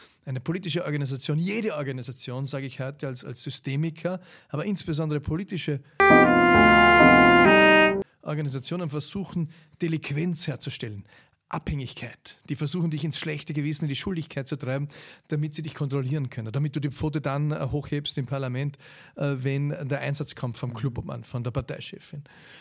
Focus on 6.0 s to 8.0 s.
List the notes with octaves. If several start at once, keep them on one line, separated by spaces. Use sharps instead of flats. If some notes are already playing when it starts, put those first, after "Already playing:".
Already playing: D2 G4
C3 F3 B3 D#4
F4
D2
C3 F3 B3 D#4
G3 D#4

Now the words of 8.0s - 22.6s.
Organisationen versuchen, Delinquenz herzustellen. Abhängigkeit. Die versuchen dich ins schlechte Gewissen, in die Schuldigkeit zu treiben, damit sie dich kontrollieren können, damit du die Pfote dann äh, hochhebst im Parlament, äh, wenn der Einsatz kommt vom Clubobmann, von der Parteichefin.